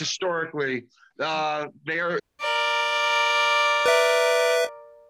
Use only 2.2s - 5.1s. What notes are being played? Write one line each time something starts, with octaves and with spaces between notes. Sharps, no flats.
A#4 D5
B4 E5